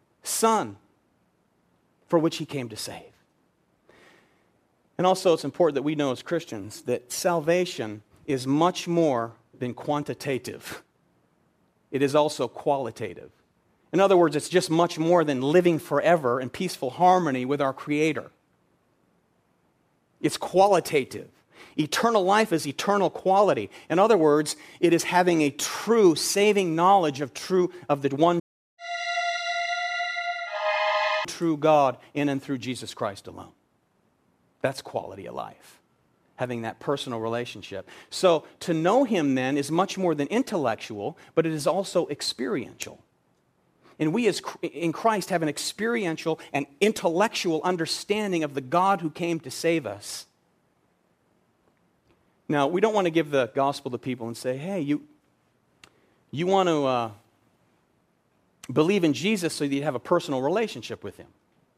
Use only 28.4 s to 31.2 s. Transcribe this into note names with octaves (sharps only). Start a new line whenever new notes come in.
F5 B6
D#5 G#5 A5 B5 C6